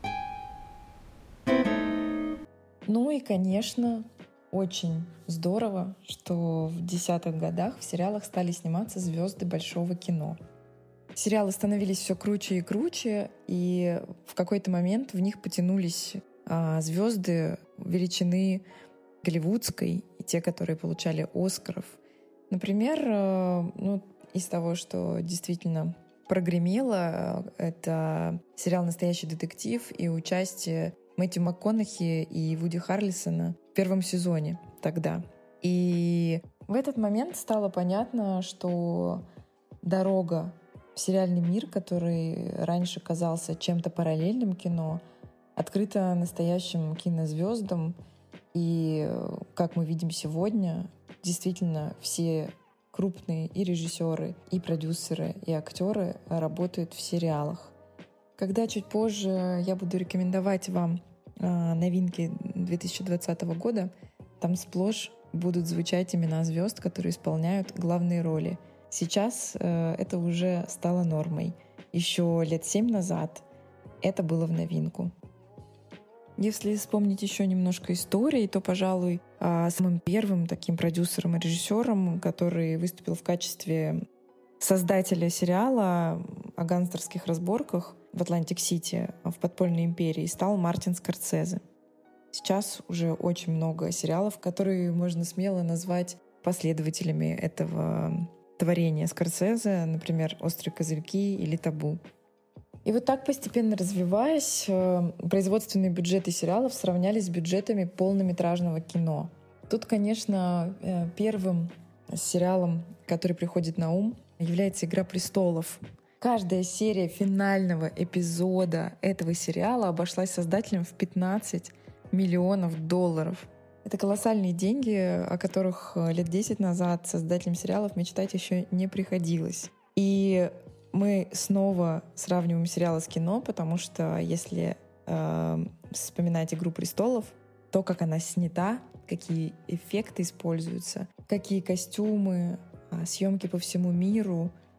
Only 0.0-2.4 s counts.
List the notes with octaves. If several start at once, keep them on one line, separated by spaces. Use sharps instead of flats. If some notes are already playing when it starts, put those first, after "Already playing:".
G5 G#5
B3 C4 E4 F#4 B4
A3 D#4 C#5 E5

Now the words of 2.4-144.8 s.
Ну и, конечно, очень здорово, что в десятых годах в сериалах стали сниматься звезды большого кино. Сериалы становились все круче и круче, и в какой-то момент в них потянулись а, звезды величины голливудской и те, которые получали Оскаров. Например, а, ну, из того, что действительно прогремело. Это сериал «Настоящий детектив» и участие Мэтью МакКонахи и Вуди Харлисона в первом сезоне тогда. И в этот момент стало понятно, что дорога сериальный мир, который раньше казался чем-то параллельным кино, открыта настоящим кинозвездам. И, как мы видим сегодня, действительно все крупные и режиссеры, и продюсеры, и актеры работают в сериалах. Когда чуть позже я буду рекомендовать вам а, новинки 2020 года, там сплошь будут звучать имена звезд, которые исполняют главные роли. Сейчас э, это уже стало нормой. Еще лет семь назад это было в новинку. Если вспомнить еще немножко истории, то, пожалуй, а, самым первым таким продюсером и режиссером, который выступил в качестве создателя сериала о гангстерских разборках в Атлантик-Сити в подпольной империи стал Мартин Скорсезе. Сейчас уже очень много сериалов, которые можно смело назвать последователями этого творения Скорсезе, например, «Острые козырьки» или «Табу». И вот так постепенно развиваясь, э, производственные бюджеты сериалов сравнялись с бюджетами полнометражного кино. Тут, конечно, э, первым сериалом, который приходит на ум, является «Игра престолов». Каждая серия финального эпизода этого сериала обошлась создателям в 15 миллионов долларов. Это колоссальные деньги, о которых э, лет 10 назад создателям сериалов мечтать еще не приходилось. И мы снова сравниваем сериалы с кино, потому что если э, вспоминать «Игру престолов», то, как она снята, какие эффекты используются, какие костюмы, э, съемки по всему миру,